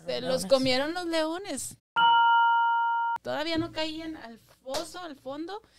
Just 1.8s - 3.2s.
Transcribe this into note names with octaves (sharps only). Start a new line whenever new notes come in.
A#5 F6 F#7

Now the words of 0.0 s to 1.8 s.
Se los leones. comieron los leones.